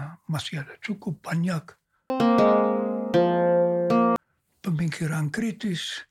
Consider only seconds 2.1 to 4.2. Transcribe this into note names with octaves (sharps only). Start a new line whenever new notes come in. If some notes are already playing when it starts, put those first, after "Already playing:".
Already playing: C4
A#3
G#3
F3
A#3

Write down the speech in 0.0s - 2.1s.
masih ada cukup banyak